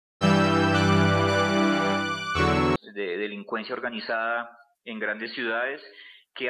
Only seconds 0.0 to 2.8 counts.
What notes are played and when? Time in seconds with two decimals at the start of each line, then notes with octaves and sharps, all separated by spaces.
0.21 G2 E3 G3 E6 G6
0.74 D6 F#6
1.27 D6 F#6
2.34 E2 D3 F#3 C#6 E6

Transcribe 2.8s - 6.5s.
de delincuencia organizada en grandes ciudades que